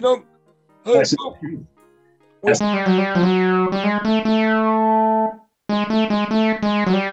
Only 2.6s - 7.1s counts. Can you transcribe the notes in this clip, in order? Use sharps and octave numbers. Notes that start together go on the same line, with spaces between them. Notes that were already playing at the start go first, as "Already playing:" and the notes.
G#3
G3
F#3
G3
F3
F#3
G3
G#3
A3
A3
G#3
A3
G#3
A3
G#3
F#3
G3